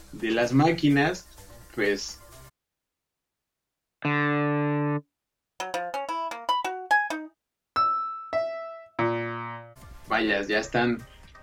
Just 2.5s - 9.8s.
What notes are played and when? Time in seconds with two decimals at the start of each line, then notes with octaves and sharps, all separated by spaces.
4.05 D3
5.60 F#3
5.74 F3
5.94 C#4
6.09 E4
6.31 A#3
6.49 B5
6.64 F#4
6.91 G#5
7.10 D#4
7.76 E6
8.33 E5
8.99 A#2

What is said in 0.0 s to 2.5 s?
de las máquinas, pues,